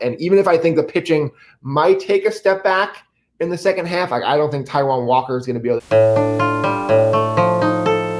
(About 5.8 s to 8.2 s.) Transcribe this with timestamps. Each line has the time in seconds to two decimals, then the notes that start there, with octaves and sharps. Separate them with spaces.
5.91 A2
6.16 D4
6.39 F4
6.64 G3
6.89 A2
7.13 A3
7.37 F3
7.61 D#4
7.86 A4